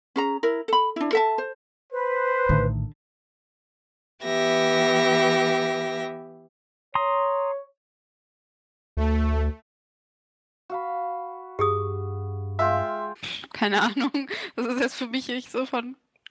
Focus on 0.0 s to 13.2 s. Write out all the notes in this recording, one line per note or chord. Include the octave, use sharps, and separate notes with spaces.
C#4 G#4 A#5
E4 A#4
A4 B5
D4 E4
A4 E5 A5
C5
B4 C5
A#1 A2 D3 D#3
E3 B3 G4 E5 A#6
C#5 A#5 C6 D#6
D2 A3
F#4 F5 B5
G2 G4 G#4 D#6
G#3 F4 E5 G5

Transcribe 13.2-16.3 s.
keine Ahnung. Das ist jetzt für mich nicht so von